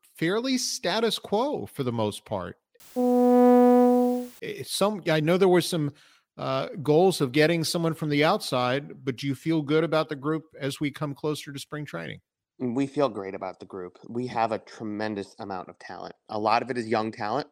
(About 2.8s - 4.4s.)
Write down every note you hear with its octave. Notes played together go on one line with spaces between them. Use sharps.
B3